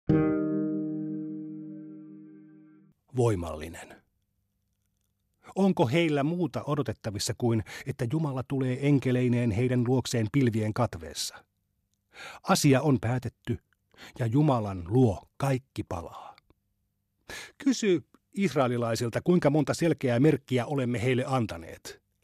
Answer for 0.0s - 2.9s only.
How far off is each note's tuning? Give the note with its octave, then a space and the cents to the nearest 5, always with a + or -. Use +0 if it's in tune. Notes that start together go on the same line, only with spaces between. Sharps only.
D#3 -10 G3 -10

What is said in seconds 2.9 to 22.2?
voimallinen. Onko heillä muuta odotettavissa kuin, että Jumala tulee enkeleineen heidän luokseen pilvien katveessa? Asia on päätetty, ja Jumalan luo kaikki palaa. Kysy israelilaisilta, kuinka monta selkeää merkkiä olemme heille antaneet.